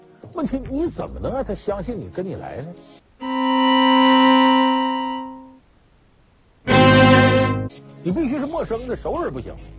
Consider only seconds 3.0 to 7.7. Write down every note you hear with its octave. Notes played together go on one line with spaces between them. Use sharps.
C4 A#5 B5
G#1 B2 C4 C5